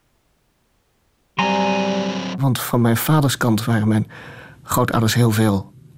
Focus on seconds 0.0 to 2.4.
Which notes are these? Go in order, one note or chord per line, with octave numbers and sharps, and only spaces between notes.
F#3 G3 C4 G#5 A#5 C6